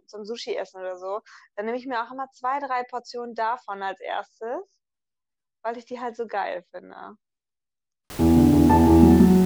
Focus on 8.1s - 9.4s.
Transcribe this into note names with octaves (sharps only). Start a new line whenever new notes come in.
E2
D3
E2
E2 A5
E2
F#3
F#3